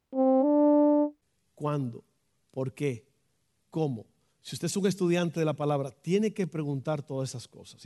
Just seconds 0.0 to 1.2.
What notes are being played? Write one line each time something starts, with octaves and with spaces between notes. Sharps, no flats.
C4
D4